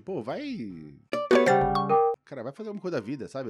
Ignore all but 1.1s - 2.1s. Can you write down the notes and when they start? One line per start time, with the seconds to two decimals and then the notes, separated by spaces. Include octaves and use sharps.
1.13 D5
1.31 A3 B3 F#4 G4 C#5
1.46 C#3 G3 C5 F#5 G5 A6
1.61 G1
1.75 C#6
1.90 A#4 G5 D6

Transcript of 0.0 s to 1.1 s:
Pô, vai.